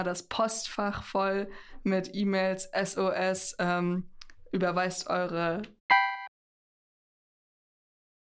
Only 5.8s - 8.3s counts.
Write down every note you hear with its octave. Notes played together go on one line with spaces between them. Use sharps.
G5 B5 C7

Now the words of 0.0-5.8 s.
das Postfach voll mit E-Mails, SOS, ähm, überweist eure